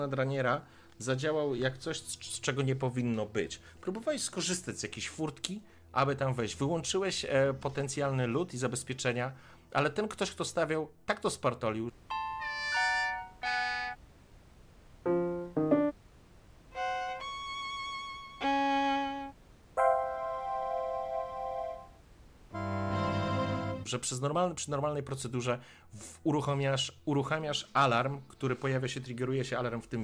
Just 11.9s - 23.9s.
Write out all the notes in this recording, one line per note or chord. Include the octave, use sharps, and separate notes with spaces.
A5 C6
D5
F#5 A#5 F#6
B3 F#5 G#5 F#6
F3
D#3
D4
C5 F#5
C#6
C#4
C5 E5 F5 G5 C6
G2 E4 F5 C6
G#1 C4 C5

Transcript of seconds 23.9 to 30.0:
że przez normalny, przy normalnej procedurze uruchamiasz, uruchamiasz alarm, który pojawia się, triggeruje się alarm w tym